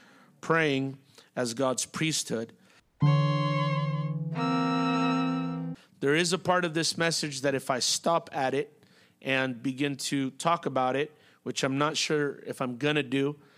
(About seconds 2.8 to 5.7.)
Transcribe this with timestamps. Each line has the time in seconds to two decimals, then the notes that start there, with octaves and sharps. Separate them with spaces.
3.02 D3 E3 C#5 C6
4.35 A#3 C4 E6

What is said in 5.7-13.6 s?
There is a part of this message that if I stop at it and begin to talk about it, which I'm not sure if I'm going to do,